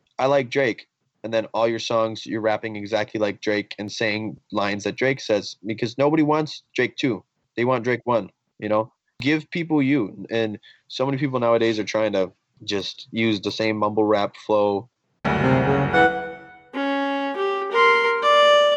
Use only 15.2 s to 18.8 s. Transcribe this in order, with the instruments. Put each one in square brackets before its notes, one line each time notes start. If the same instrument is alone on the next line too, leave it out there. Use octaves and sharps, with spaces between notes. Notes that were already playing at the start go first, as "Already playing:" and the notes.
[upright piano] F#1 D2 G2
[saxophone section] C3
C#3
E3 F#5
[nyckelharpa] C#4
G4
A#4 C6
D5